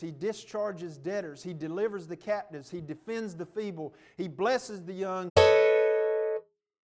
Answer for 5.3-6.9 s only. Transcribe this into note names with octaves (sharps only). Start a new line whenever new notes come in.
A4 B4 C#5 D#5 A5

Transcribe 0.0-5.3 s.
He discharges debtors. He delivers the captives. He defends the feeble. He blesses the young.